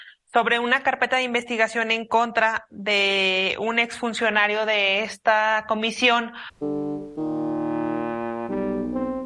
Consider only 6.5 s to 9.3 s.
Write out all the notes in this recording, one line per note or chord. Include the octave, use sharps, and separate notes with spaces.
D3 G3
A#2 D#3
B1 G3
C4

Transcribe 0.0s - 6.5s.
sobre una carpeta de investigación en contra de un exfuncionario de esta comisión